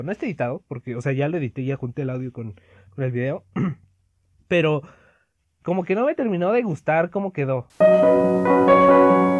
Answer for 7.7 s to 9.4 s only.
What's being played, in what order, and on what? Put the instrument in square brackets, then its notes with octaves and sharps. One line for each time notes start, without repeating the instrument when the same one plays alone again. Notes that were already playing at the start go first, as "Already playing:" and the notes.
[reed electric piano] F#3 [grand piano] D#5
[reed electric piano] C#4 F#4 B4
F#3
C#4 F#4 B4
[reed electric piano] F#3 [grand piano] C#5
[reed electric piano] C#4 F#4 B4
F#3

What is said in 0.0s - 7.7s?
No está editado, porque, o sea, ya lo edité, ya junté el audio con, con el video. Pero como que no me terminó de gustar cómo quedó.